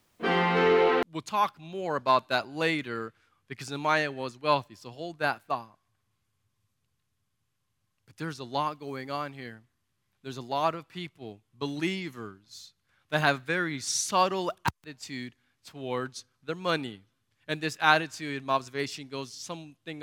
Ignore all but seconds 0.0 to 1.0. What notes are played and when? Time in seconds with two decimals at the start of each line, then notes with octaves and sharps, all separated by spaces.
0.23 F3 C4 G4
0.55 A4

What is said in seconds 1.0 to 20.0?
we'll talk more about that later because Nehemiah was wealthy, so hold that thought. But there's a lot going on here. There's a lot of people, believers, that have very subtle attitude towards their money. And this attitude, my observation, goes something